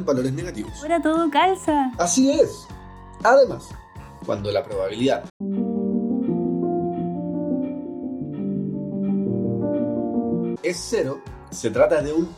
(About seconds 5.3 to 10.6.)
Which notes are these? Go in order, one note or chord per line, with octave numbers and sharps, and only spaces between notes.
G3
A#3
G3
A#3
C4
F3
C4
F4
F3
F3
D4
D4
C4
F4
F4
C4
D3
G3
D3
D4
G3
G3
A#2
A#2
D4
A#3
F4
A#3
F3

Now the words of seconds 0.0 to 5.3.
valores negativos. Ahora todo calza. Así es. Además, cuando la probabilidad